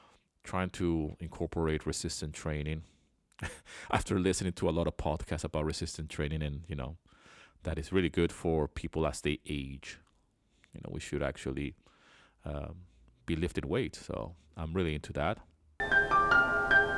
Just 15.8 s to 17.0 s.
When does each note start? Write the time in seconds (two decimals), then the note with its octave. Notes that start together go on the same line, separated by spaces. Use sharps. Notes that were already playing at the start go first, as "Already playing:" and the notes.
Already playing: A6
15.92 G6
16.11 D6
16.31 F6
16.71 G6